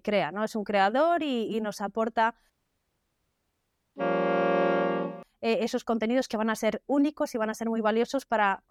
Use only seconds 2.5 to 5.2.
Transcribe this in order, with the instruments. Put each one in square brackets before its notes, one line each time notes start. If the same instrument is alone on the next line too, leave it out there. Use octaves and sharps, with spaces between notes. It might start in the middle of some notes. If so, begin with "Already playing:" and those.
[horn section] F3 G3 A#3 C#4